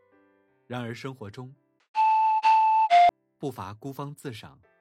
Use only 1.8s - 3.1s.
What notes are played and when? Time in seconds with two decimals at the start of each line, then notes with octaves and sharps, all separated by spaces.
1.96 A5
2.43 A5
2.90 F5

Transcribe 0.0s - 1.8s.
然而生活中，